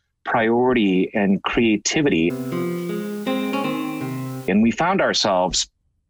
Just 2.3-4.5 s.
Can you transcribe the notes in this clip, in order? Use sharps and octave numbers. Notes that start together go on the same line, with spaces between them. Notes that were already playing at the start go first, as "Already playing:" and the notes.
Already playing: C3 B3
F3
G#3
G#3 C4
C#4
D#3 C4
C3